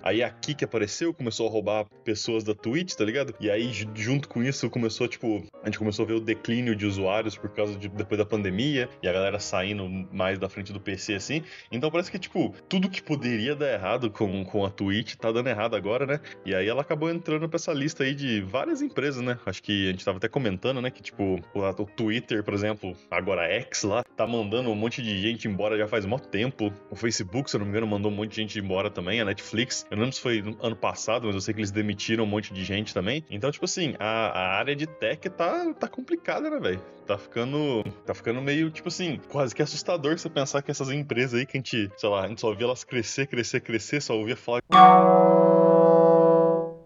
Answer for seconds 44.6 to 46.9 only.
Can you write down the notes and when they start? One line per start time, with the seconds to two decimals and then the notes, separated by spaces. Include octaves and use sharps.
44.72 E3 F#3 F#5 C#6 D6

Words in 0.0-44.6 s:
Aí aqui que apareceu, começou a roubar pessoas da Twitch, tá ligado? E aí, junto com isso, começou, tipo, a gente começou a ver o declínio de usuários por causa de depois da pandemia e a galera saindo mais da frente do PC, assim. Então parece que, tipo, tudo que poderia dar errado com, com a Twitch tá dando errado agora, né? E aí ela acabou entrando pra essa lista aí de várias empresas, né? Acho que a gente tava até comentando, né? Que, tipo, o, Twitter, por exemplo, agora X lá, tá mandando um monte de gente embora já faz muito tempo. O Facebook, se eu não me engano, mandou um monte de gente embora também. A Netflix, eu não lembro se foi ano passado, mas eu sei que eles demitiram um monte de gente também. Então, tipo assim, a, a área de tech tá, tá complicada, né, velho? Tá ficando. Tá ficando meio, tipo assim, quase que assustador você pensar que essas empresas aí que a gente, sei lá, a gente só via elas crescer, crescer, crescer, só ouvia falar